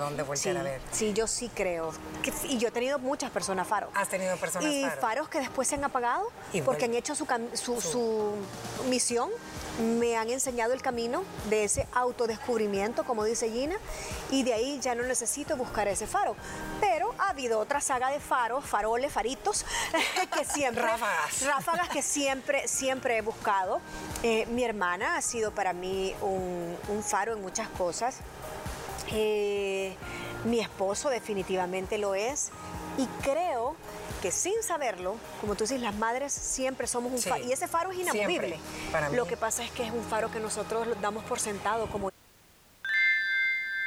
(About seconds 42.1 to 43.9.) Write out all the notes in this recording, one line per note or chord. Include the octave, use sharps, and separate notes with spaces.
G6 A6 C7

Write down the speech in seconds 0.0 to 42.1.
dónde voltear a ver. Sí, yo sí creo. y yo he tenido muchas personas faros. Has tenido personas y faros. que después se han apagado porque han hecho su, su misión me han enseñado el camino de ese autodescubrimiento, como dice Gina, y de ahí ya no necesito buscar ese faro. Pero ha habido otra saga de faros, faroles, faritos, que siempre... ráfagas. Ráfagas que siempre, siempre he buscado. Eh, mi hermana ha sido para mí un, faro en muchas cosas. Eh, mi esposo definitivamente lo es. Y creo que sin saberlo, como tú dices, las madres siempre somos un faro. Y ese faro es inamovible. Lo que pasa es que es un faro que nosotros damos por sentado como